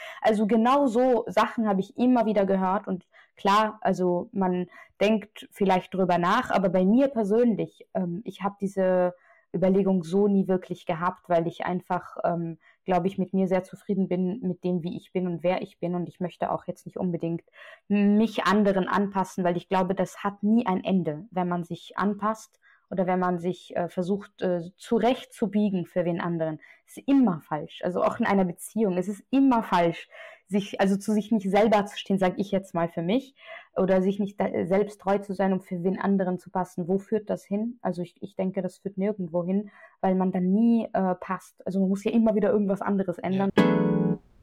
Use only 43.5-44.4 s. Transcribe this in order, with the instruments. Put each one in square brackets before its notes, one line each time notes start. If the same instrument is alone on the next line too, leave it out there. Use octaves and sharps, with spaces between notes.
[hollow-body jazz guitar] E3 F#3 A3 B3 D4 G#4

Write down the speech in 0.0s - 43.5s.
Also genau so Sachen habe ich immer wieder gehört und klar, also man denkt vielleicht drüber nach, aber bei mir persönlich, ähm, ich habe diese Überlegung so nie wirklich gehabt, weil ich einfach, ähm, glaube ich, mit mir sehr zufrieden bin, mit dem, wie ich bin und wer ich bin. Und ich möchte auch jetzt nicht unbedingt mich anderen anpassen, weil ich glaube, das hat nie ein Ende, wenn man sich anpasst oder wenn man sich äh, versucht äh, zurechtzubiegen für wen anderen, ist immer falsch. Also auch in einer Beziehung, es ist immer falsch, sich also zu sich nicht selber zu stehen, sage ich jetzt mal für mich, oder sich nicht selbst treu zu sein, um für wen anderen zu passen. Wo führt das hin? Also ich, ich denke, das führt nirgendwo hin, weil man dann nie äh, passt. Also man muss ja immer wieder irgendwas anderes ändern.